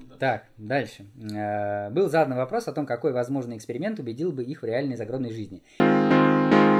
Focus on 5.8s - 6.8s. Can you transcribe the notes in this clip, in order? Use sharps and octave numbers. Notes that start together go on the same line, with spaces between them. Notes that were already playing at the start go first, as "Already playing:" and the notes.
Already playing: D#3 G#3 C4 F4
D#3 G#3 C4 F4
D#3 G#3 C4 F4